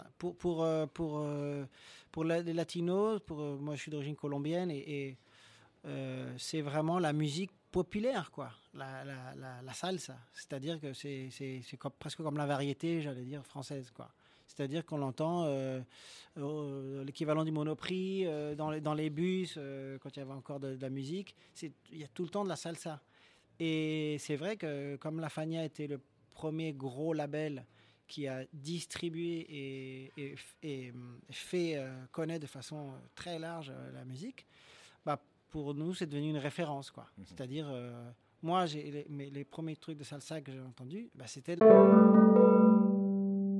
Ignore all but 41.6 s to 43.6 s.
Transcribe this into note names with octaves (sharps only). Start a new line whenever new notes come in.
A3
G3 B4
A3
A3
B4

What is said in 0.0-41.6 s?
Pour pour pour pour les latinos, pour moi je suis d'origine colombienne et, c'est vraiment la musique populaire quoi, la, salsa. C'est-à-dire que c'est presque comme la variété, j'allais dire française quoi. C'est-à-dire qu'on l'entend euh, l'équivalent du Monoprix euh, dans, les, dans les bus euh, quand il y avait encore de, la musique. Il y a tout le temps de la salsa. Et c'est vrai que comme la Fania était le premier gros label qui a distribué et, fait connaître de façon très large la musique, bah, pour nous, c'est devenu une référence. quoi. C'est-à-dire, euh, moi, j'ai les, mes- les premiers trucs de salsa que j'ai entendus, bah, c'était de